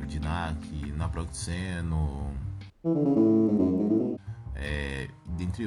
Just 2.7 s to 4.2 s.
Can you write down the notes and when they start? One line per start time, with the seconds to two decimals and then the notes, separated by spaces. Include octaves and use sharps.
2.85 E3
2.95 D3
3.05 C#3
3.16 A2
3.48 G#2
3.59 F#2
3.80 G#2
3.89 A2
4.00 B2